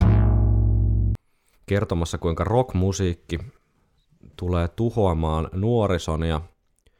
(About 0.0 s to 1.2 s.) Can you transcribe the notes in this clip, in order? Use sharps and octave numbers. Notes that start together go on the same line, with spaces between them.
A#1 G#2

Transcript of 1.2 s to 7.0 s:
kertomassa, kuinka rockmusiikki tulee tuhoamaan nuorison ja